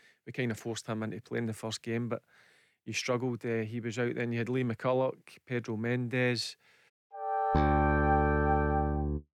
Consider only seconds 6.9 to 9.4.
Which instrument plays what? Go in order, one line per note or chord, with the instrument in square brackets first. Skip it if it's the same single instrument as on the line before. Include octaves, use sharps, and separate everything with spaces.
[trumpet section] A4 D5 G5
[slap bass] D2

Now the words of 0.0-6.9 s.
we kind of forced him into playing the first game, but he struggled. Uh, he was out then. You had Lee McCulloch, Pedro Mendes,